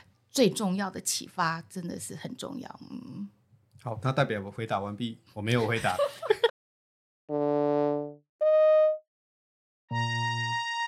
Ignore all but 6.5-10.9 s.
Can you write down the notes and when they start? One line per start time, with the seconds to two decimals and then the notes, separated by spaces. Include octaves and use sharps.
7.30 D3
8.42 D#5
9.91 A#2 A#5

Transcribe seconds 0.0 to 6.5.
最重要的启发真的是很重要，嗯。好，那代表我回答完毕，我没有回答